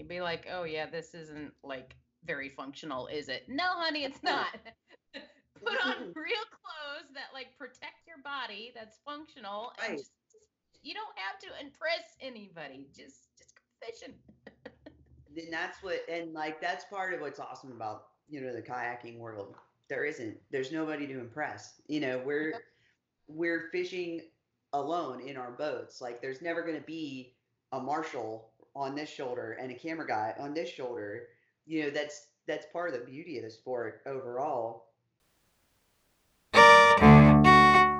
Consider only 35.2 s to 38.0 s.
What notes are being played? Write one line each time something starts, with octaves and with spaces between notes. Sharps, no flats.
A#4 D5
D2 D3
F#4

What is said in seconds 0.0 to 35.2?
You'll be like oh yeah this isn't like very functional is it? No honey it's not put on real clothes that like protect your body that's functional right. and just, just, you don't have to impress anybody. Just just go fishing. Then that's what and like that's part of what's awesome about you know the kayaking world. There isn't there's nobody to impress. You know we're we're fishing alone in our boats. Like there's never going to be a marshal on this shoulder and a camera guy on this shoulder you know that's that's part of the beauty of the sport overall